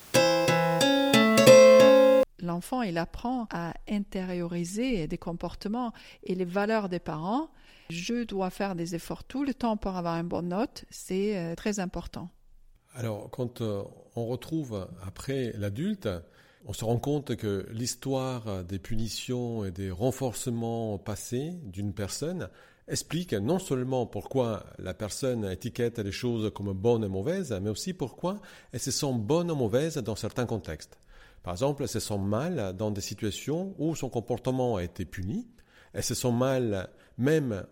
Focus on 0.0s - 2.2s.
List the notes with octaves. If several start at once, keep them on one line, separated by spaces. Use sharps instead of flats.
E3 C5
E3
C#4
A3
C#5
A3 C5
C#4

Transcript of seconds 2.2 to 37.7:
L'enfant, il apprend à intérioriser des comportements et les valeurs des parents. Je dois faire des efforts tout le temps pour avoir une bonne note, c'est euh, très important. Alors, quand euh, on retrouve après l'adulte, on se rend compte que l'histoire des punitions et des renforcements passés d'une personne explique non seulement pourquoi la personne étiquette les choses comme bonnes et mauvaises, mais aussi pourquoi elles se sent bonnes ou mauvaises dans certains contextes. Par exemple, elles se sent mal dans des situations où son comportement a été puni. Elles se sent mal même